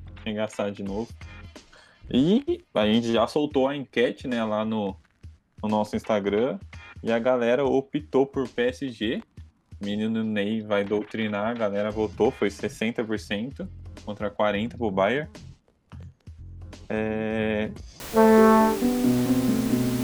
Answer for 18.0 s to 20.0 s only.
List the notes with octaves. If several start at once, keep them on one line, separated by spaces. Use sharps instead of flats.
A3 C5
G4
D4
B3
B2
C4
A3
B2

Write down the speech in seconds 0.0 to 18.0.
engaçar de novo. E a gente já soltou a enquete, né, lá no, no nosso Instagram, e a galera optou por PSG. Menino Ney vai doutrinar, a galera votou, foi 60% contra 40% pro Bayern. É,